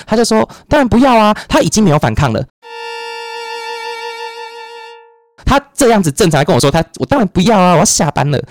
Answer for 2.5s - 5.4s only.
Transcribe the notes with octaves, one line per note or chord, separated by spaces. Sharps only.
A#4 A5